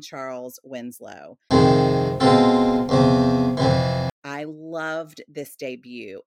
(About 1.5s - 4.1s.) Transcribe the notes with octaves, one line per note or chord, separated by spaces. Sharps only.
F2 C3 D#3 G#3
B2 G#3 C4 F4 A4
E2 C3 F3
F2 C3 E3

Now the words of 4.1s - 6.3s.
I loved this debut.